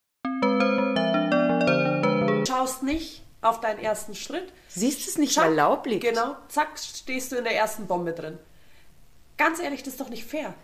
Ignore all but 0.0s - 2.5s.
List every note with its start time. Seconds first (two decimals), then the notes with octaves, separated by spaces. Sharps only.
0.25 C4
0.42 G#3 B4
0.60 C4 C5
0.78 G#3
0.96 F3 E5
1.14 D4
1.32 B3 D5
1.49 F3
1.61 D5
1.67 D3 C5
1.85 D4
2.03 G#3 B4
2.21 D3
2.28 G#4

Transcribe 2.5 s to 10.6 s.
Schaust nicht auf deinen ersten Schritt. Siehst es nicht, Zack, weil Laub liegt? Genau, zack, stehst du in der ersten Bombe drin. Ganz ehrlich, das ist doch nicht fair.